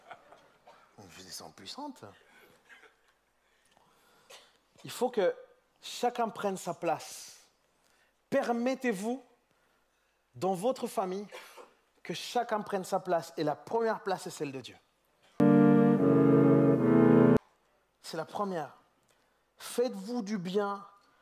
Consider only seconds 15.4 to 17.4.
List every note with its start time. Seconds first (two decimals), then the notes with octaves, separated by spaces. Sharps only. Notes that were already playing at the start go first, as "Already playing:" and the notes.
Already playing: D3 G3 A#3 D4
16.01 F#2 C#3 E3 A3
16.80 E2 C3 E3 A3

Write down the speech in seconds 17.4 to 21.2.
C'est la première. Faites-vous du bien